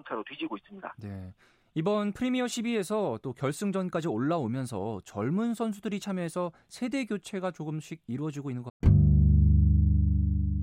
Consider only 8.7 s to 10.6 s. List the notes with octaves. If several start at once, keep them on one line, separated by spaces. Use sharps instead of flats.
D2 G2